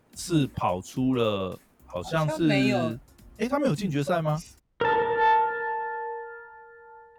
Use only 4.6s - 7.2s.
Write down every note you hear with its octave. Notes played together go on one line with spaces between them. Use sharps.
A#4 A5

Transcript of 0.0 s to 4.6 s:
是跑出了，好像是没有。哎，他没有进决赛吗？